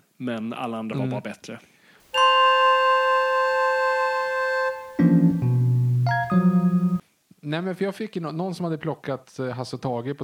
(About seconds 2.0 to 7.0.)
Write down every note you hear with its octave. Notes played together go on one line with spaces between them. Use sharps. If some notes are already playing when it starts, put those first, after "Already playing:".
C5 A5 C6 F7
E3 F3 A#3 C#4 D4
B2
F5 A#5 G#6
F3 F#3 D#6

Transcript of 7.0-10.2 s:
Nej, men för jag fick nå- någon som hade plockat eh, Hasse och Tage på